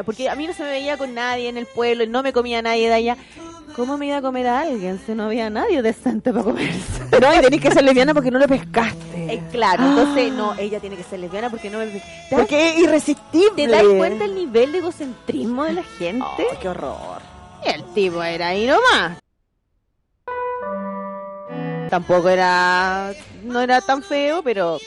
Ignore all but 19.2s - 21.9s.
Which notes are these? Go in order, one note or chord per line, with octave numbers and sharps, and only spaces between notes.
B4 B5
G3 D5
E3 B3 C#4